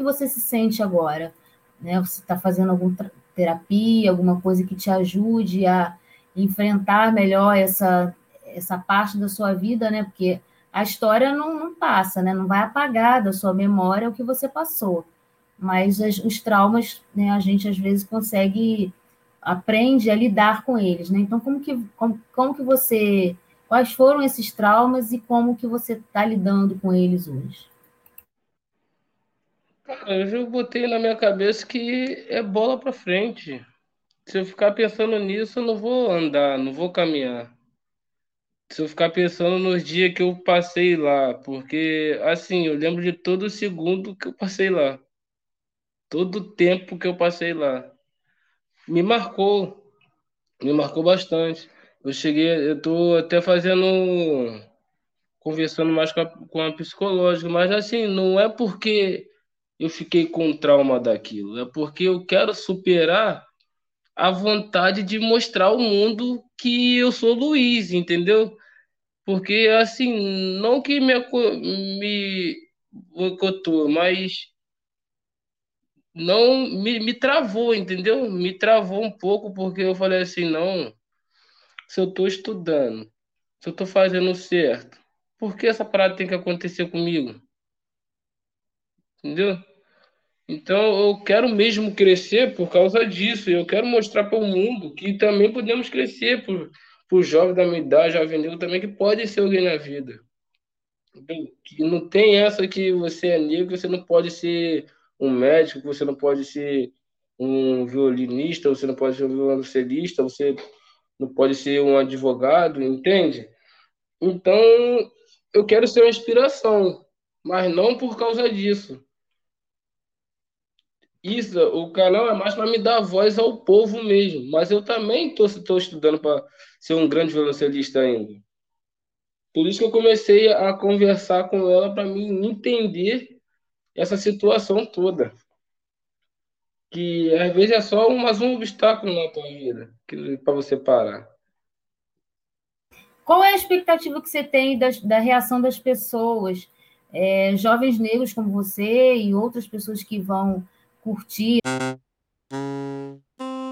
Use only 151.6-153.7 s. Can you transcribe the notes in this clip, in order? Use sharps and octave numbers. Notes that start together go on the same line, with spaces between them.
C3
C3
C#3
C4